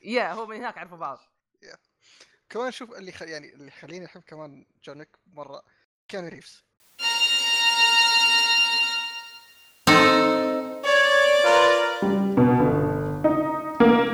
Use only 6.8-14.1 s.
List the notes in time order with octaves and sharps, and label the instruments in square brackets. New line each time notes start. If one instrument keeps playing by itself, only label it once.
[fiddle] A#5 F6
[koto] C4 D#4 A4
[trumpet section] C#5 [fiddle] D5
[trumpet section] F4 A#4 B4
[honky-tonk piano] G3
B2
G1
D#4
A#3